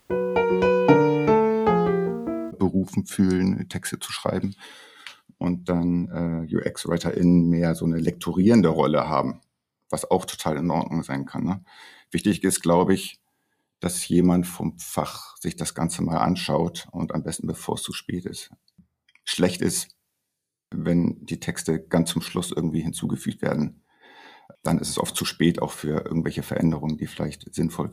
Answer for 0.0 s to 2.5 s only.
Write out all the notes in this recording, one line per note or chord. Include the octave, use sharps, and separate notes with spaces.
F#3 B4
A#4
F#3
B4
D3 A#4
A3 A4
F3 G#4
G4
A#3
E4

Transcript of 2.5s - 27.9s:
berufen fühlen, Texte zu schreiben und dann äh, UX-WriterInnen mehr so eine lektorierende Rolle haben, was auch total in Ordnung sein kann. Ne? Wichtig ist, glaube ich, dass jemand vom Fach sich das Ganze mal anschaut und am besten bevor es zu spät ist. Schlecht ist, wenn die Texte ganz zum Schluss irgendwie hinzugefügt werden dann ist es oft zu spät auch für irgendwelche Veränderungen, die vielleicht sinnvoll